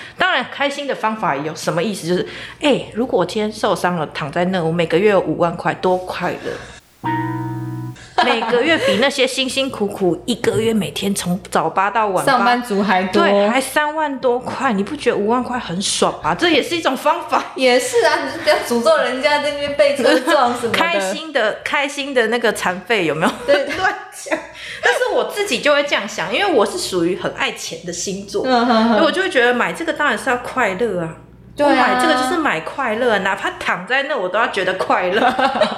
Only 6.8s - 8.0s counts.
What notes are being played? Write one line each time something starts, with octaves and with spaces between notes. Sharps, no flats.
B1 B3 D#4 E4 A#5